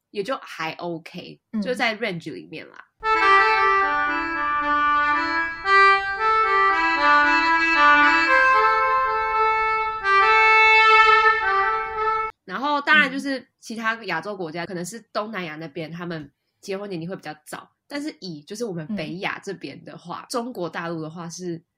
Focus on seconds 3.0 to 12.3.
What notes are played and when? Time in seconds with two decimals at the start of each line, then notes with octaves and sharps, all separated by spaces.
3.04 A4
3.16 E4
3.21 G4
3.39 A4
3.56 G4
3.83 D4
4.08 E4
4.35 D4
4.61 D4
5.13 E4
5.65 G4
6.19 A4
6.44 G4
6.71 E4
6.97 D4
7.24 E4
7.41 E4
7.59 E4
7.75 D4
7.95 D4
8.02 E4
8.28 C5
8.54 A4
8.81 C5
9.07 A4
9.33 A4
10.03 G4
10.21 A4
11.43 G4
11.61 A4
11.96 A4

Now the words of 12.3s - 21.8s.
然后当然就是其他亚洲国家，可能是东南亚那边，他们结婚年龄会比较早。但是以就是我们北亚这边的话，中国大陆的话是